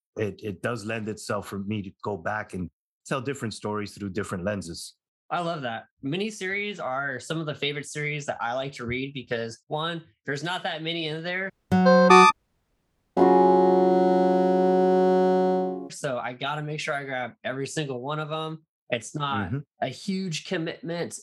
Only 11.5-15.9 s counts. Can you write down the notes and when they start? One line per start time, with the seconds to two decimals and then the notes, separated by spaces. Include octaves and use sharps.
11.72 F#3
11.86 C5
12.10 F#4 A5 D6 D#6
13.17 C#3 F#3 F4 F#4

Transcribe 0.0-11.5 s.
it it does lend itself for me to go back and tell different stories through different lenses. I love that. Mini series are some of the favorite series that I like to read because one, there's not that many in there.